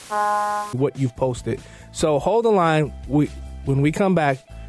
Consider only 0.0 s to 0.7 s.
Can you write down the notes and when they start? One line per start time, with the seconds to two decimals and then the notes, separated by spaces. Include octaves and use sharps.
0.11 G#3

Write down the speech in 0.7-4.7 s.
what you've posted. So hold the line. We when we come back,